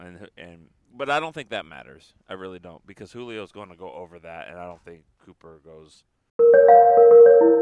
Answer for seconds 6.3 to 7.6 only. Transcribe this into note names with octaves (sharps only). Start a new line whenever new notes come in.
A#4
C#5
F5
F5
A#4
A#4
C#5
E4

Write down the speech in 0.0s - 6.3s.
And and but I don't think that matters. I really don't because Julio's going to go over that, and I don't think Cooper goes